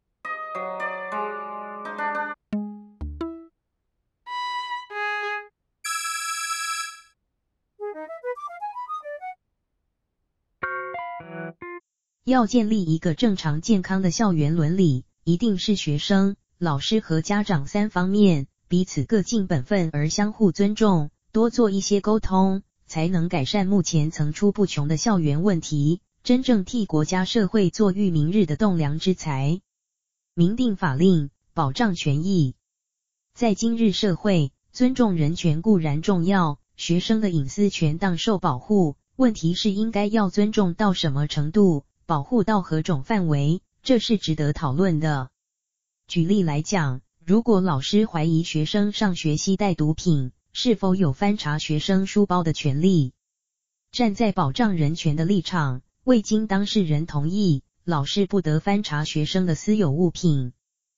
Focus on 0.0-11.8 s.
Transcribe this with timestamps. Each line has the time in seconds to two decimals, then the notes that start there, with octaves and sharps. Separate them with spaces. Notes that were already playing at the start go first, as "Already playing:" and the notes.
0.25 D#5
0.55 F#3
0.80 D5
1.12 G#3
1.85 D#4
1.98 D4
2.15 D4
2.53 G#3
3.01 D2
3.21 E4
4.29 B5
4.92 G#4
5.84 E6 G#6 D7
7.79 G#4
7.93 D#4
8.08 E5
8.23 B4
8.35 D6
8.49 F5
8.61 G#5
8.75 B5
8.88 D#6
9.03 D5
9.20 F#5
10.63 F#4 C5 C#6 F6 G6
10.94 F5 B5
11.20 E3 F#3
11.62 F4